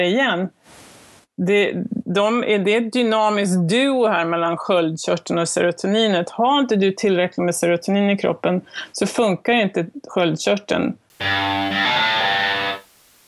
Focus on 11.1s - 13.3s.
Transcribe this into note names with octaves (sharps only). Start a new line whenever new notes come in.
G2
G2
B2
A2
G2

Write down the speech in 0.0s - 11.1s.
igen, det, de, det är ett dynamiskt duo här mellan sköldkörteln och serotoninet. Har inte du tillräckligt med serotonin i kroppen så funkar inte sköldkörteln.